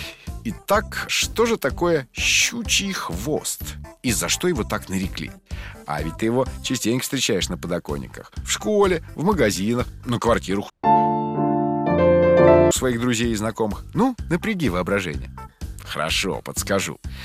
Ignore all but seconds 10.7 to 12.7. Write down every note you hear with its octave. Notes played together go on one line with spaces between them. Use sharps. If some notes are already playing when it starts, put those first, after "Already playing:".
D3 A3 D4 F4 F5 A5
D3 A3 D4 F4
F2 D3 F3 D5
C5
C5
F2 D3 F3 D5
E5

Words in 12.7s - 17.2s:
своих друзей и знакомых. Ну, напряги воображение. Хорошо, подскажу.